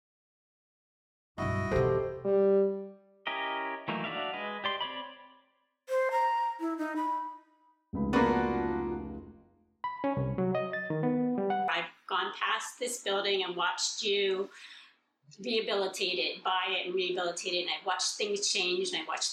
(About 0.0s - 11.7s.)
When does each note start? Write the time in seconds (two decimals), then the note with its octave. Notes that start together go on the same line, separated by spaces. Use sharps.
1.38 B1 G2 E4 F#4 D#5
1.71 E2 B2 G4 A4 C5
2.25 G3
3.27 C#4 E4 G4 A#4 D#5
3.88 E3 F#3 A3 A#3 D#4
4.04 D4 F#4 D5 E5 F5
4.33 G#3 B4 D#5
4.64 G4 D5 C6
4.81 C4 C#5 D5 B5
5.89 C5
6.11 A#5
6.60 E4
6.78 D#4
6.96 B5
7.93 F1 C#2 B5
8.13 A#3 B3 D4 F4 F#4
9.84 B5
10.04 C#4
10.17 C2
10.38 F#3
10.55 D#5
10.73 A6
10.90 D#3
11.03 B3
11.38 G3
11.50 F#5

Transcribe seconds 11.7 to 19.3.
I've gone past this building and watched you rehabilitate it, buy it and rehabilitate it, and I've watched things change and I've watched